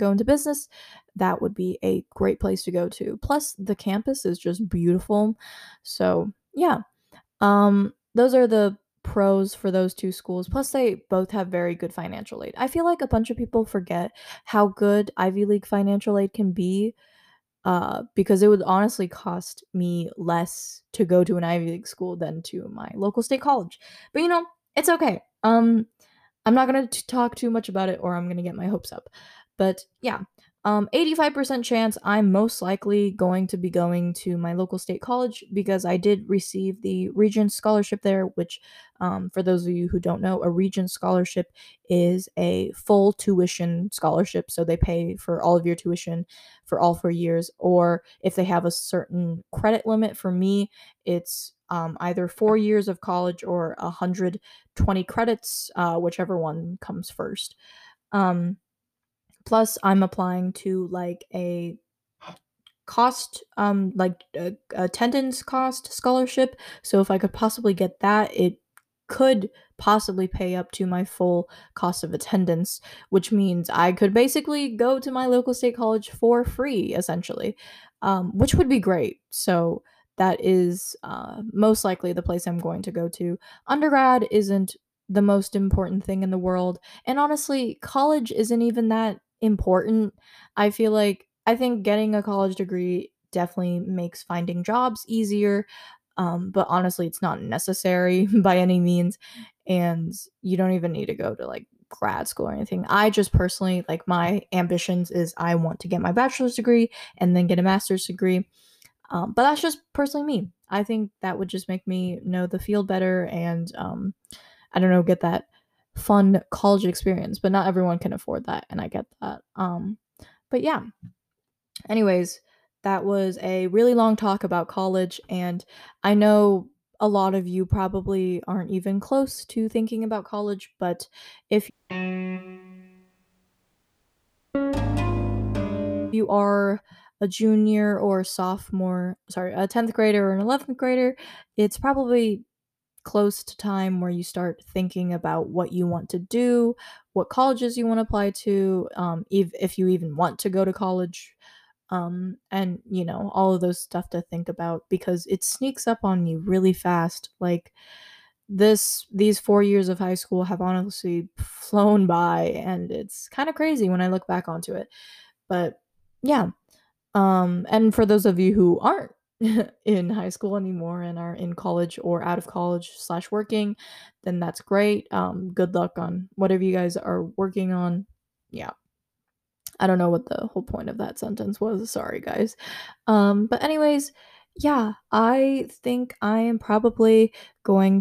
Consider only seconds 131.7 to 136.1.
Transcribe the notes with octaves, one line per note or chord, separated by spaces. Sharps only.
F#3
C#4
G#1 G#2 A#3 D4
F4 B4
G2 G#3 D4